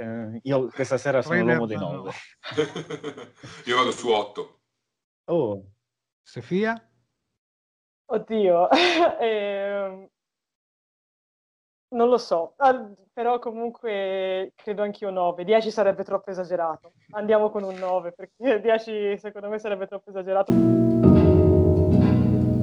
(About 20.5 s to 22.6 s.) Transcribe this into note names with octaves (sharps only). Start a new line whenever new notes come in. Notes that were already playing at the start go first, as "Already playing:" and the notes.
Already playing: B1 A#2 F#3 E4 E5
F#1 E2 D#3 F#3 D#4 D#5
B1 A#2 G#3 B3
G#4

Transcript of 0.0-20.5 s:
Eh, io questa sera sono l'uomo dei 9. io vado su 8. Oh. Sofia? Oddio. eh, Non lo so, ah, però comunque credo anch'io 9. 10 sarebbe troppo esagerato. Andiamo con un 9 perché 10 secondo me sarebbe troppo esagerato.